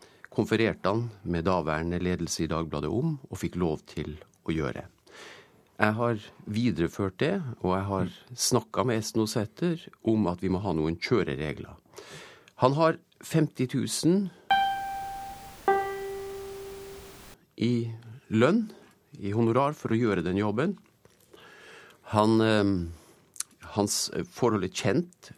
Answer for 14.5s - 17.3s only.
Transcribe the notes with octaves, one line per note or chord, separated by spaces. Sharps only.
G5
G4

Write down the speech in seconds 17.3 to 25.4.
i lønn, i honorar, for å gjøre den jobben. Han, eh, hans forhold er kjent.